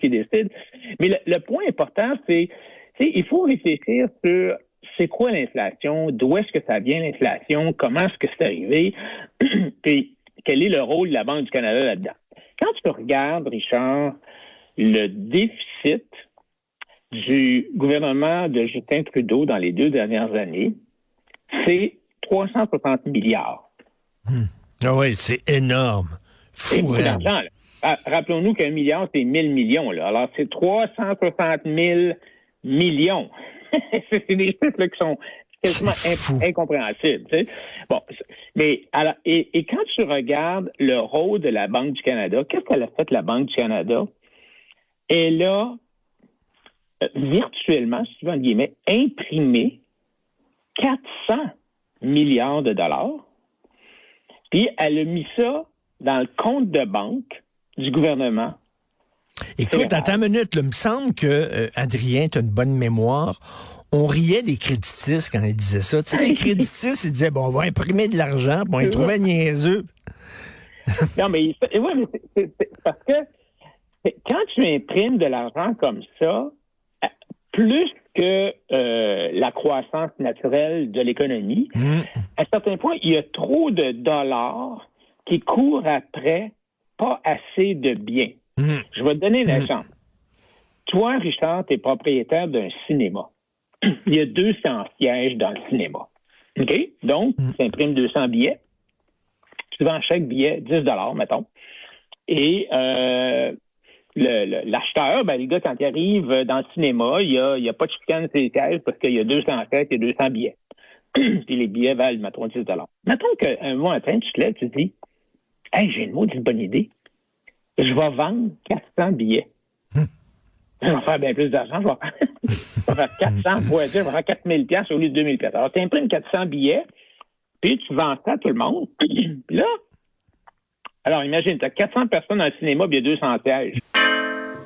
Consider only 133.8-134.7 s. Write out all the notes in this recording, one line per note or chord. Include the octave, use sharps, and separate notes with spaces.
A3 C4 D#4 D5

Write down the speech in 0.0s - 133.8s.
qui décide. Mais le, le point important, c'est, il faut réfléchir sur c'est quoi l'inflation, d'où est-ce que ça vient l'inflation, comment est-ce que c'est arrivé, puis quel est le rôle de la Banque du Canada là-dedans? Quand tu regardes, Richard, le déficit du gouvernement de Justin Trudeau dans les deux dernières années, c'est 360 milliards. Ah oui, c'est énorme. Fou, là. Ah, Rappelons-nous qu'un milliard, c'est 1000 millions. Là. Alors, c'est 360 000 millions. c'est des chiffres là, qui sont quasiment incompréhensibles. tu sais. Bon, mais alors, et, et quand tu regardes le rôle de la Banque du Canada, qu'est-ce qu'elle a fait, la Banque du Canada? Elle a euh, virtuellement, si tu veux, en guillemets, imprimé 400 milliards de dollars puis elle a mis ça dans le compte de banque du gouvernement. Écoute, attends une minute. Là, il me semble que, euh, Adrien, tu as une bonne mémoire. On riait des créditistes quand ils disaient ça. Tu sais, les créditistes, ils disaient, bon, on va imprimer de l'argent, puis on les trouvait niaiseux. Non, mais, ouais, mais c'est- c'est c'est parce que quand tu imprimes de l'argent comme ça, plus que euh, la croissance naturelle de l'économie, Hmm. à certains points, il y a trop de dollars qui courent après pas assez de biens. Hmm. Je vais te donner un exemple. Toi, Richard, tu es propriétaire d'un cinéma. Il y a 200 sièges dans le cinéma. OK? Donc, tu imprimes 200 billets. Tu vends chaque billet 10 mettons. Et euh, le- le- l'acheteur, ben, les gars, quand ils arrivent dans le cinéma, il n'y a, il y a pas de chicane sur les sièges parce qu'il y a 200 têtes, il y a 200 billets. Puis les billets valent, mettons, 10 Mettons qu'un matin, tu te lèves, tu te dis, hey, j'ai une maudite bonne idée je vais vendre 400 billets. Je vais faire bien plus d'argent. Je vais faire, je vais faire 400 fois 10, je vais faire 4000 pièces au lieu de 2000 pièces. Alors, tu imprimes 400 billets, puis tu vends ça à tout le monde. Puis là, alors imagine, tu as 400 personnes dans le cinéma, puis il y a 200 sièges.